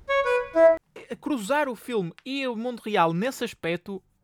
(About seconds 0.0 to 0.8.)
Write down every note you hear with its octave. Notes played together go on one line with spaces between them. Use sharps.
C#5
B4
E4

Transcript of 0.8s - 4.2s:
cruzar o filme e o mundo real nesse aspecto